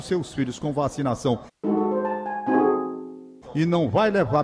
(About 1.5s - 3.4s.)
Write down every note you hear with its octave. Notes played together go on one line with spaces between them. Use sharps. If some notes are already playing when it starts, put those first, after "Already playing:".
G#3 D#4 F#4 A4
A4
C5
A5
G#5
C4 D#4 F#4 G#5
G#4
A4